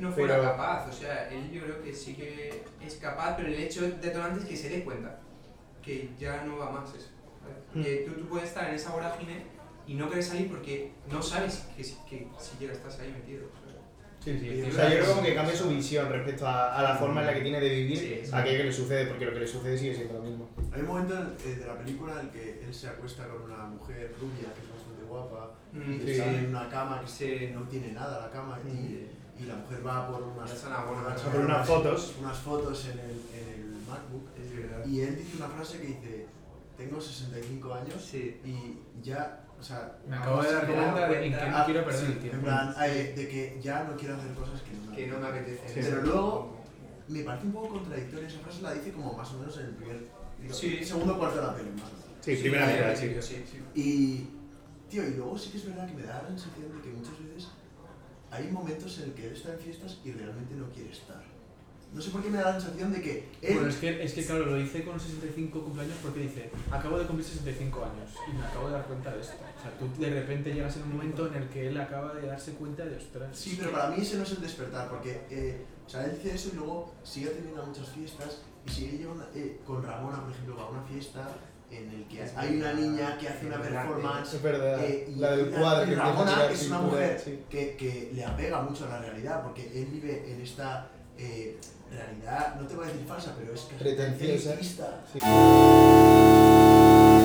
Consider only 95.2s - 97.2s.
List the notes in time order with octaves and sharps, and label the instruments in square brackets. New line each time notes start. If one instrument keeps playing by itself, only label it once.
[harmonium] D2 A2 A3 F#5 A5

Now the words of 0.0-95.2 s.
no fuera pero capaz, o sea, él yo creo que sí que es capaz, pero el hecho detonante es que se dé cuenta que ya no va más eso. Hmm. Que tú, tú puedes estar en esa vorágine y no querer salir porque no sabes que, si- que siquiera estás ahí metido. Sí, sí, o sea, yo creo como que cambia su visión respecto a, a la forma en la que tiene de vivir Sí, sí. a aquello que le sucede, porque lo que le sucede sigue siendo lo mismo. Hay un momento en- eh, de la película en el que él se acuesta con una mujer rubia que es bastante guapa Mm, y sí. está en una cama que Sí. no tiene nada la cama y, y la mujer va por unas. Por unas fotos. unas fotos en el, en el MacBook Es y él dice una frase que dice tengo 65 años Sí. y ya, o sea, Me acabo de dar cuenta de en que no quiero perder sí, el en tiempo. plan, eh, de que ya no quiero hacer cosas que no me Que no me apetecen. apetece. Pero luego me parece un poco contradictoria esa frase, la dice como más o menos en el primer, digo, Sí. segundo cuarto de la peli, más o menos. Sí, primera sí, mitad, sí, sí. Y, tío, y luego sí que es verdad que me da la sensación de que muchas veces hay momentos en el que él está en fiestas y realmente no quiere estar. No sé por qué me da la sensación de que él... Bueno, es que, es que claro, lo hice con 65 cumpleaños porque dice, acabo de cumplir 65 años y me acabo de dar cuenta de esto. O sea, tú de repente llegas en un momento en el que él acaba de darse cuenta de, ostras, Sí, pero que- para mí ese no es el despertar, porque eh, o sea, él dice eso y luego sigue atendiendo a muchas fiestas y sigue llevando, eh, con Ramona, por ejemplo, va a una fiesta en el que hay una niña que hace una performance Es verdad, eh, y la del cuadro que Ramona es una mujer sí. que, que le apega mucho a la realidad, porque él vive en esta eh, realidad, no te voy a decir falsa, pero es que Pretenciosa. elitista, Sí.